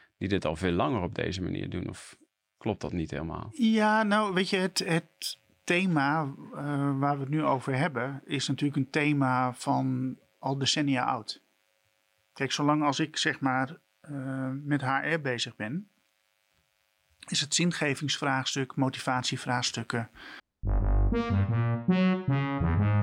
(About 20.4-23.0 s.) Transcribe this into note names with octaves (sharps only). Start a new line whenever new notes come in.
G1
G1
A#3
G2
A#2
F#3
C#3
E2
G#2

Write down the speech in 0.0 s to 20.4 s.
die dit al veel langer op deze manier doen. Of klopt dat niet helemaal? Ja, nou weet je, het, het thema eh, waar we het nu over hebben is natuurlijk een thema van al decennia oud. Kijk, zolang als ik zeg maar eh, met HR bezig ben, is het zingevingsvraagstuk, motivatievraagstukken,